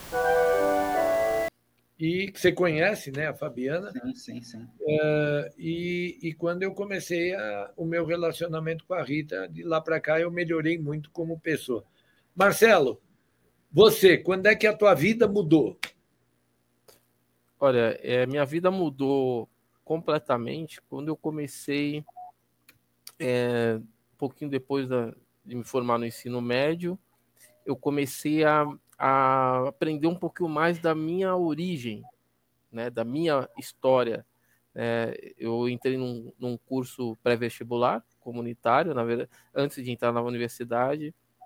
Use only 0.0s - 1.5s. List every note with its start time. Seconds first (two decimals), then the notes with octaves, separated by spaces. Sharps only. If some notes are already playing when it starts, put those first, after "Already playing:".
0.12 E3 F#5
0.24 G5
0.34 D5 F#5
0.54 G3 D4
0.94 A2 C#5 E5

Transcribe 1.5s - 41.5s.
e que você conhece, né, a Fabiana. Sim, sim, sim. Uh, e, e quando eu comecei a, o meu relacionamento com a Rita, de lá para cá eu melhorei muito como pessoa. Marcelo, você, quando é que a tua vida mudou? Olha, é, minha vida mudou completamente quando eu comecei, é, um pouquinho depois da, de me formar no ensino médio, eu comecei a, a aprender um pouquinho mais da minha origem, né, da minha história. É, eu entrei num, num curso pré-vestibular comunitário, na verdade, antes de entrar na universidade,